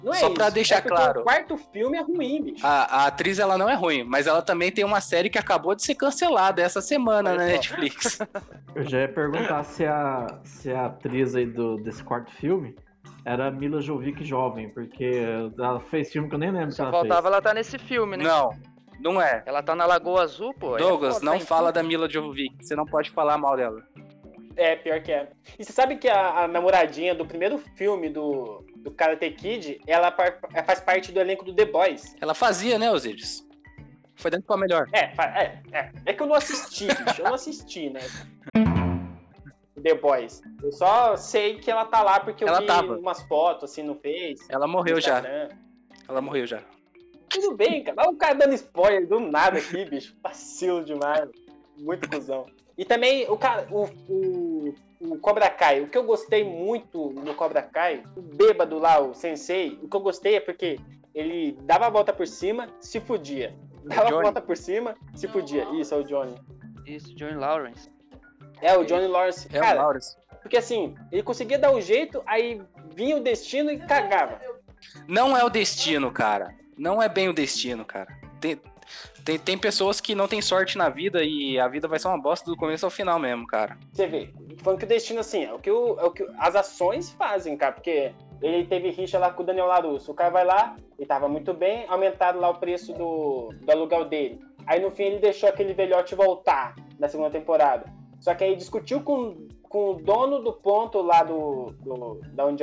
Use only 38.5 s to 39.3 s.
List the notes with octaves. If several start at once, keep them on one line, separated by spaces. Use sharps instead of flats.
A3
E2
F2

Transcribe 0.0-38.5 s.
Não é só isso. pra deixar é claro. O quarto filme é ruim, bicho. A, a atriz, ela não é ruim, mas ela também tem uma série que acabou de ser cancelada essa semana Olha na só. Netflix. Eu já ia perguntar se a, se a atriz aí do, desse quarto filme era a Mila Jovic jovem, porque ela fez filme que eu nem lembro que Só ela faltava fez. ela tá nesse filme, né? não, não é. Ela tá na Lagoa Azul, pô. é Douglas, foda, não tá fala da Mila Jovovich, você não pode falar mal dela. É, pior que é. E você sabe que a, a namoradinha do primeiro filme do, do Karate Kid, ela par- faz parte do elenco do The Boys. Ela fazia, né, Osiris? Foi dentro pra melhor. É, é, é. É que eu não assisti, bicho. Eu não assisti, né?